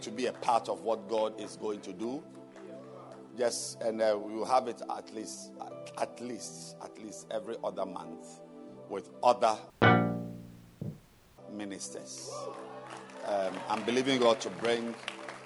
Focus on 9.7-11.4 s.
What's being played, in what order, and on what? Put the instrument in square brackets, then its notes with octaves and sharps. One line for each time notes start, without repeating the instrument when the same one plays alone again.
[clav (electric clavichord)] A#1 G3 F#5